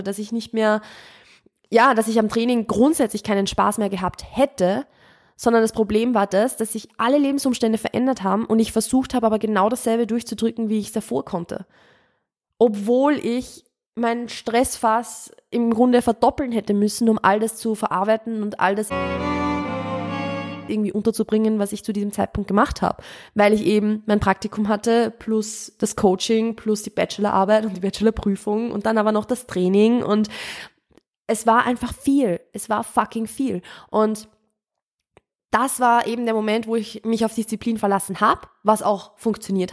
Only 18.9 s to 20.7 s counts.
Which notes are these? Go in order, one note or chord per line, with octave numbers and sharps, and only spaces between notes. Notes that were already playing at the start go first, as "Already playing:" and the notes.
Already playing: E2 B2 F#3 B3 C#4 C#5
D4 D5
G#2 F3 A#3 C4 D4 C5
C#4 C#5